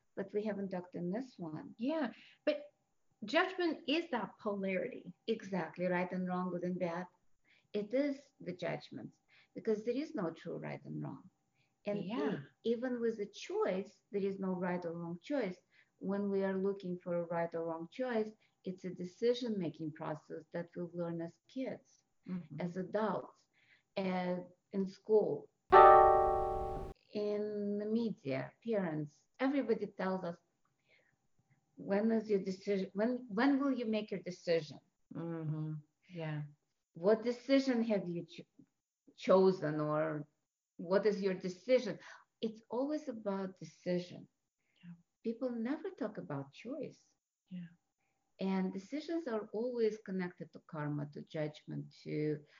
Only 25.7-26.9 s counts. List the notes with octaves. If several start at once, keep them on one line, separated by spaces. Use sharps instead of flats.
F#4 G4 A4 D5 D#5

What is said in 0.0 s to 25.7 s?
but we haven't talked in this one. Yeah. But judgment is that polarity. Exactly, right and wrong, good and bad. It is the judgments because there is no true right and wrong. And Yeah. even with a choice, there is no right or wrong choice. When we are looking for a right or wrong choice, it's a decision making process that we've learned as kids, Mhm. as adults, and in school,